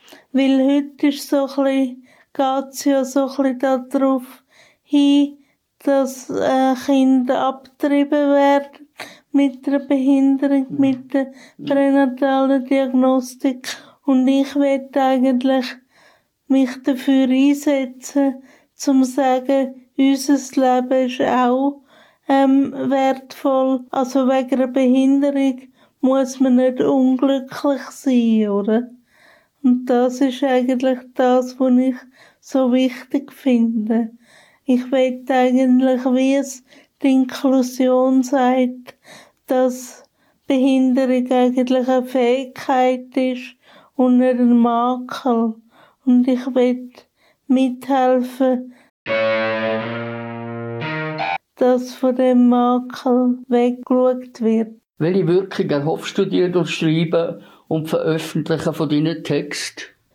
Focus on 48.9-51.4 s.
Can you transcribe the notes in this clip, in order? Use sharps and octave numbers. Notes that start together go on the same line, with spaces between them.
A2 C#5
A#2
D#3
F5 G5